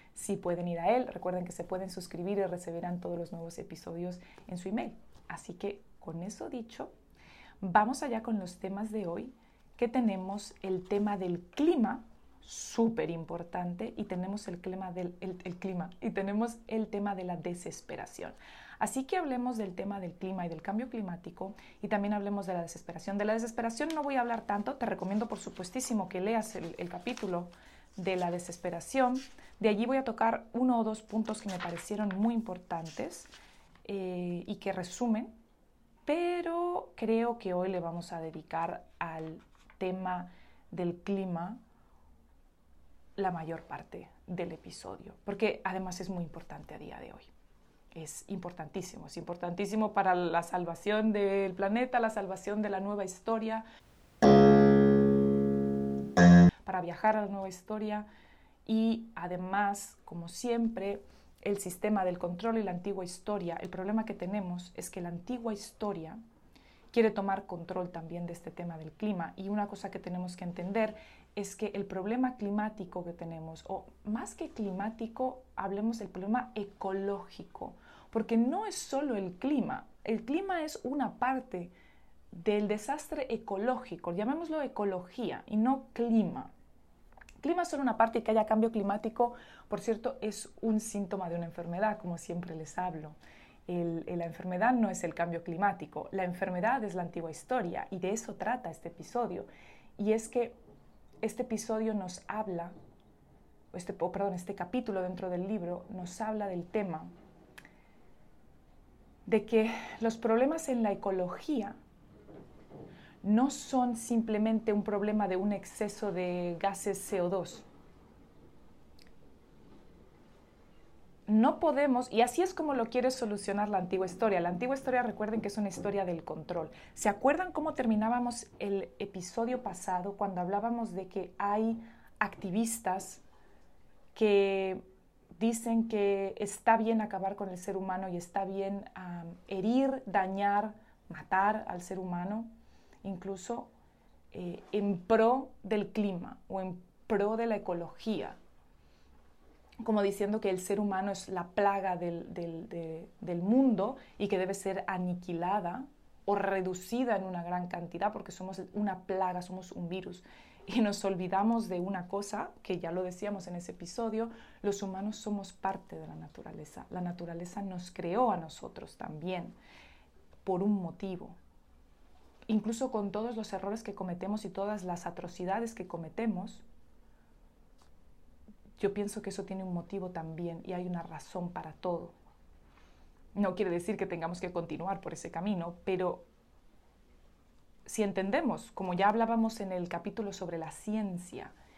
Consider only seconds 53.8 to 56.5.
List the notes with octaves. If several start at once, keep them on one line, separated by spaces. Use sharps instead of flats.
C#2
F2